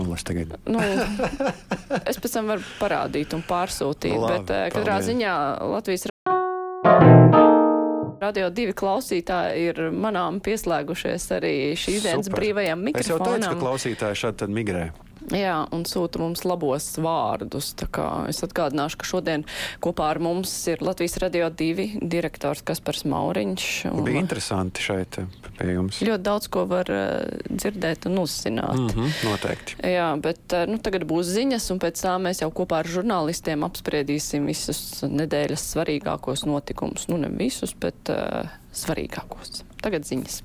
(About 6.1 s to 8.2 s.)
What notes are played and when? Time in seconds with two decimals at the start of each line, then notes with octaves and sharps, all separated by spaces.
6.26 F#4
6.85 F3 A3 F4 F#4 C#5 D#5
7.01 B2 D#3 E3 C4 A4
7.33 A#3 D#4 G#4 A4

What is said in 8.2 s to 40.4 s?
radio divi klausītāji ir manām pieslēgušies arī šīs dienas brīvajam Es jau mikrofonam. teicu, ka klausītāji šādi tad migrē. Jā, un sūta mums labos vārdus. Es atgādināšu, ka šodien kopā ar mums ir Latvijas Radio 2 direktors Kaspars Mauriņš. un Bija interesanti šeit eh, pie jums. Ļoti daudz ko var uh, dzirdēt un uzzināt. Mm -hmm, noteikti. Jā, bet uh, nu, tagad būs ziņas, un pēc tam mēs jau kopā ar žurnālistiem apspriedīsim visus nedēļas svarīgākos notikumus. Nu, ne visus, bet uh, svarīgākos. Tagad ziņas.